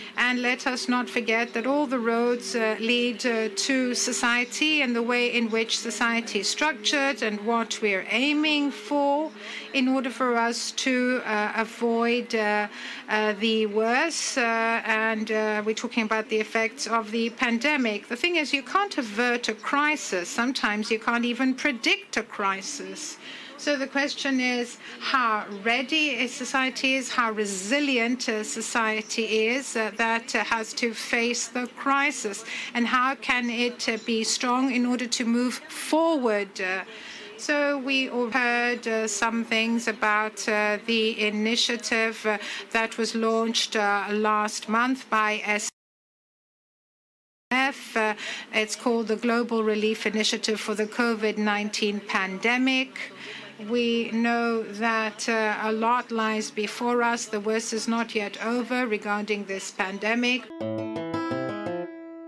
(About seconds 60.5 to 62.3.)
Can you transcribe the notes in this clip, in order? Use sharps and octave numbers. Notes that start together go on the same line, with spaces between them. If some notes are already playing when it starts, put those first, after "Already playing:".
Already playing: E4
A2
A3
E3
C4 E4
C3
G#3
F3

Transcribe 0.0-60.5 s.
And let us not forget that all the roads uh, lead uh, to society and the way in which society is structured and what we're aiming for in order for us to uh, avoid uh, uh, the worst. And we're talking about the effects of the pandemic. The thing is, you can't avert a crisis. Sometimes you can't even predict a crisis. So the question is how ready a society is, how resilient a society is uh, that uh, has to face the crisis, and how can it uh, be strong in order to move forward. So we all heard uh, some things about uh, the initiative uh, that was launched uh, last month by S. Uh, it's called the Global Relief Initiative for the COVID 19 pandemic. We know that uh, a lot lies before us. The worst is not yet over regarding this pandemic.